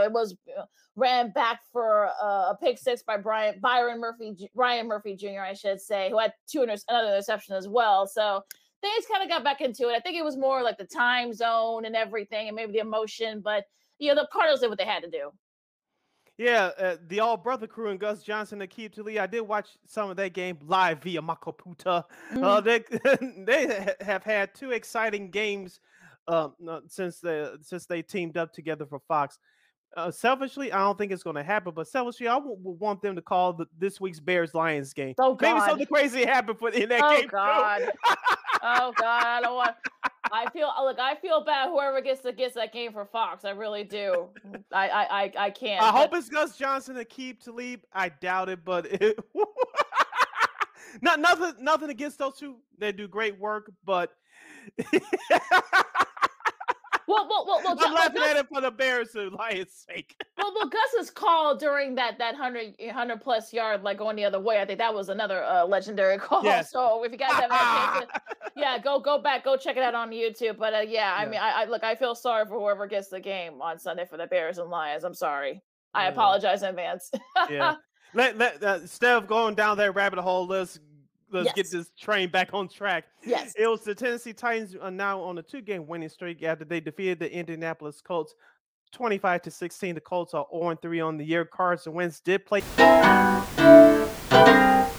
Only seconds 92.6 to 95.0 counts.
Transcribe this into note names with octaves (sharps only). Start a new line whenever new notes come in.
C4 E4 A#4 C5 G#5 A#5
G#2 G3 B3 F#4
D3 A3 E4
C3 G3 A3 A#4 B4 G5
G3 C4 G#4 A#4 F5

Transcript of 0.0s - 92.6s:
know, it was you know, ran back for uh, a pick six by Brian Byron Murphy, Ryan Murphy Jr. I should say, who had two inter- another interception as well. So things kind of got back into it. I think it was more like the time zone and everything, and maybe the emotion. But you know, the Cardinals did what they had to do. Yeah, uh, the All Brother Crew and Gus Johnson, Aqib Talib. I did watch some of that game live via Makoputa. Uh, they they have had two exciting games um, uh, since they since they teamed up together for Fox. Uh, selfishly, I don't think it's going to happen, but selfishly, I w- want them to call the, this week's Bears Lions game. Oh, God. Maybe something crazy happened for in that Oh game. too. God. oh God. I don't want. I feel uh, look. I feel bad. Whoever gets to gets that game for Fox, I really do. I I I, I can't. I but- hope it's Gus Johnson to keep to leave. I doubt it, but it, not nothing nothing against those two. They do great work, but Well, well, well, well, I'm laughing at it for the Bears and Lions' sake. well, well, Gus's call during that that 100, 100 plus yard, like going the other way, I think that was another uh, legendary call. Yes. So if you guys haven't had a chance to, yeah, go go back, go check it out on YouTube. But uh, yeah, I Yeah. mean, I, I look, I feel sorry for whoever gets the game on Sunday for the Bears and Lions. I'm sorry. I Yeah. apologize in advance. yeah. Let let uh, instead of going down that rabbit hole, let's let's get this train back on track. yes. It was the Tennessee Titans are now on a two-game winning streak after they defeated the Indianapolis Colts 25 to 16. The Colts are 0 3 on the year. Carson Wentz did play